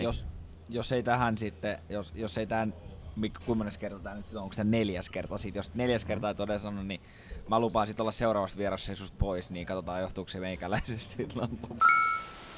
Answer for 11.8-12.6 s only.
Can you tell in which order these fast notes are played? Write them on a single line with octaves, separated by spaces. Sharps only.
E6 F6 C#7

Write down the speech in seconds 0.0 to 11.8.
Niin Jos, jos ei tähän sitten, jos, jos ei tämän, mikä kuinka kerta tämä nyt onko se neljäs kerta siitä, jos neljäs kertaa ei todella sanonut, niin mä lupaan sitten olla seuraavassa vierassa susta pois, niin katsotaan johtuuko se meikäläisesti.